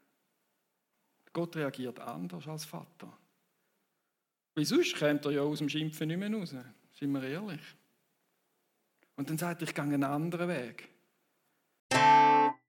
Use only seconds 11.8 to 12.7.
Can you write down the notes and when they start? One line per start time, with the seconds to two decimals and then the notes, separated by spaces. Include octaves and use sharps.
11.91 D3 A3 C4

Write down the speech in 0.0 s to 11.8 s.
Gott reagiert anders als Vater. Weil sonst kommt er ja aus dem Schimpfen nicht mehr raus. Sind wir ehrlich? Und dann sagt er, ich gehe einen anderen Weg.